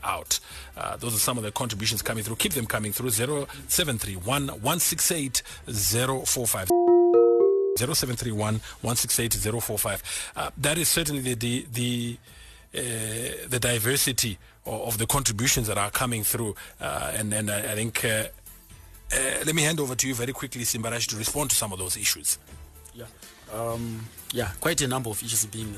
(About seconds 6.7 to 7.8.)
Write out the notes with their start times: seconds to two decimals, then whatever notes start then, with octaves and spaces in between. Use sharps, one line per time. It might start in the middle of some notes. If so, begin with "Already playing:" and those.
Already playing: F4 F5
6.88 F4
7.14 A#4
7.40 G4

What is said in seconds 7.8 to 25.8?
0731 168 045 uh, that is certainly the the, the uh, the diversity of, of the contributions that are coming through. Uh, and and I, I think uh, uh, let me hand over to you very quickly, Simbarashe, to respond to some of those issues. Yeah. Um, yeah, quite a number of issues being